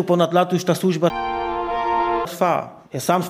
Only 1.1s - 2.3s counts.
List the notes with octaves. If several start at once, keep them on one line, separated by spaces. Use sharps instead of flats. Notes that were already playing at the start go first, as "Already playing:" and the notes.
Already playing: A#3 F4 A4 G5
A#4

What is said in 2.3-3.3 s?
trwa. Ja sam z